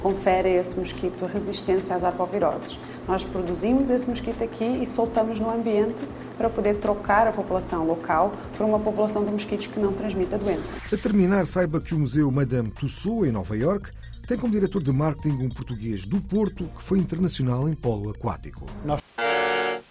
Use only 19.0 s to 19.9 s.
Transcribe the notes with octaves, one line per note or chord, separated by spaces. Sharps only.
A#2 D3 F#3 A#3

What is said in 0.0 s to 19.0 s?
confere a esse mosquito resistência às arboviroses. Nós produzimos esse mosquito aqui e soltamos no ambiente para poder trocar a população local por uma população de mosquitos que não transmite a doença. A terminar, saiba que o Museu Madame Tussauds, em Nova York, tem como diretor de marketing um português do Porto que foi internacional em polo aquático. Nós